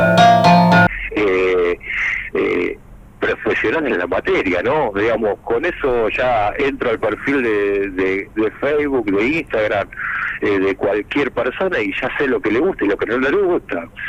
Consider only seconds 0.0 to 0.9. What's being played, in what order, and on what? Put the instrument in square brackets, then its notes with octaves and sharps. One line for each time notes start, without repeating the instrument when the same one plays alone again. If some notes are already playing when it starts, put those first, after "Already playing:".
Already playing: [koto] A2 F3 [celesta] D5 E5
[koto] A#3 [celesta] F5
[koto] F3 [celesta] A#5
[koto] A2 [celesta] A5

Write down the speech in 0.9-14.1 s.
eh, eh, profesional en la materia, ¿no? Digamos, con eso ya entro al perfil de, de, Facebook, de Instagram, eh, de cualquier persona y ya sé lo que le gusta y lo que no le gusta,